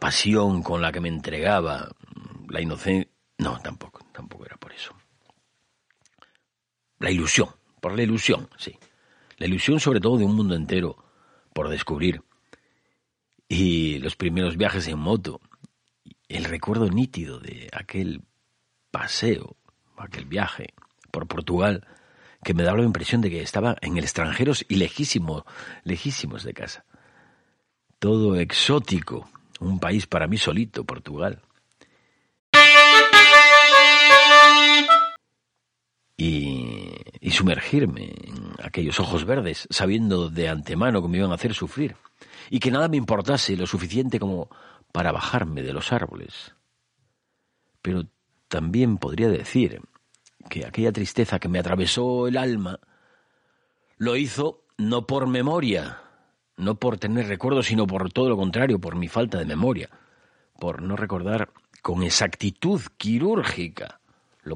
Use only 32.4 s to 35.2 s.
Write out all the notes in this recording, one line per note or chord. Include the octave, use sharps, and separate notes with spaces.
D4 D5
D5
A4
D4 G#4
D5
D5
C#5
C#5
D5
E5